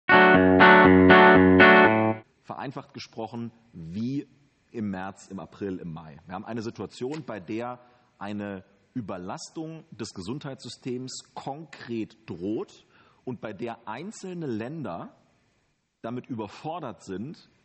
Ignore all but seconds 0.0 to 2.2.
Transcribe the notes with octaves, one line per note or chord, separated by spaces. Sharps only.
F#3 A3 D4 F#4
F#2
F#3 A3 D4 F#4
F#2
F#3 A3 D4 F#4
F#2
F#3 A3 D4 F#4
A2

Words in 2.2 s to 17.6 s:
vereinfacht gesprochen, wie im März, im April, im Mai. Wir haben eine Situation, bei der eine Überlastung des Gesundheitssystems konkret droht und bei der einzelne Länder damit überfordert sind,